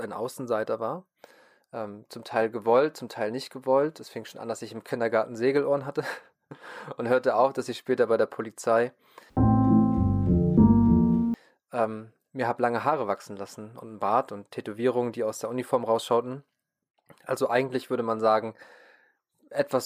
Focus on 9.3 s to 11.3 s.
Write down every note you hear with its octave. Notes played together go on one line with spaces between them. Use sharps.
A1 C4
A2 E3
G1
F2 D3
G1 A#3
F2 E3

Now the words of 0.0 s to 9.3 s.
ein Außenseiter war. Ähm, zum Teil gewollt, zum Teil nicht gewollt. Es fing schon an, dass ich im Kindergarten Segelohren hatte und hörte auf, dass ich später bei der Polizei